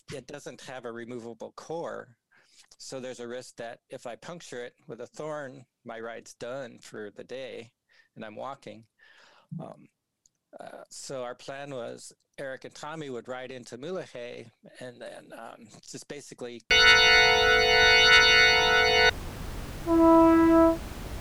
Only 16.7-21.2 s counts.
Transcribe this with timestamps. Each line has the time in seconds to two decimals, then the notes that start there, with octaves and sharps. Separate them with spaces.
16.71 A4 B4 F5 F#5 A#5 F#6
19.88 E4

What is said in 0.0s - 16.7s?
it doesn't have a removable core. So there's a risk that if I puncture it with a thorn, my ride's done for the day and I'm walking. Um, so our plan was Eric and Tommy would ride into Mulegé and then um, just basically